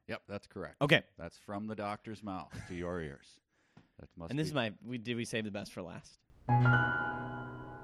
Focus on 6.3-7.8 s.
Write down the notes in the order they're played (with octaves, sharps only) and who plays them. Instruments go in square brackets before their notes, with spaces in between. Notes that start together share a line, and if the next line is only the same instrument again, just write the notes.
[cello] B2 [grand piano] G#5
[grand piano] F6
F#6